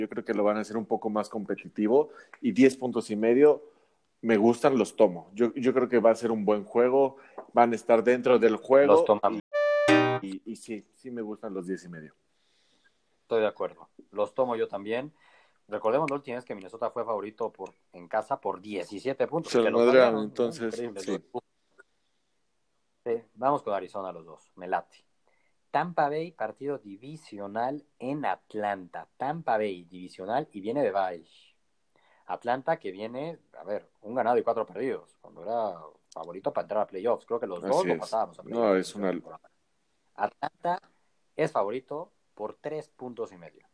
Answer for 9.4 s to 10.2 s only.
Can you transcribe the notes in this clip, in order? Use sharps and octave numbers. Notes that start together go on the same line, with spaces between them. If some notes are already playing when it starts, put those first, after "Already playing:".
D5
B2 D#4 G4